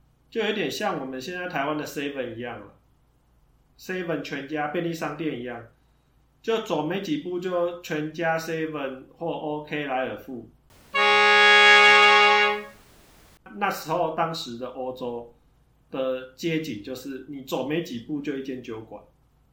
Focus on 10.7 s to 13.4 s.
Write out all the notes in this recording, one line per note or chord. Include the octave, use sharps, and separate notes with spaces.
G#3 C#5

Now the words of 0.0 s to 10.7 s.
就有点像我们现在台湾的 Seven 一样了。Seven 全家便利商店一样，就走没几步就全家 Seven 或 OK 莱尔富。